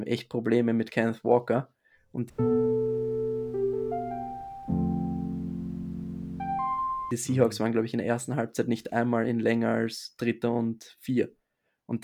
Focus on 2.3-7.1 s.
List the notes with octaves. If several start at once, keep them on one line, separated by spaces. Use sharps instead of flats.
B2 B3 A4
G4
A4
F5
G5
E2 D3 F3 A3 C4
G5
C6
C6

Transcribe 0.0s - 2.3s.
wir echt Probleme mit Kenneth Walker und